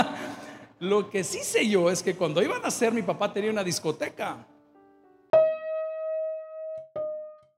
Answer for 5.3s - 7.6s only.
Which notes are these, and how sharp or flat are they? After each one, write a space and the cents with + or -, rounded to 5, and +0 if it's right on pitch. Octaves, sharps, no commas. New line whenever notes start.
D#5 +30
D#5 -25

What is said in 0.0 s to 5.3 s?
Lo que sí sé yo es que cuando iban a hacer, mi papá tenía una discoteca.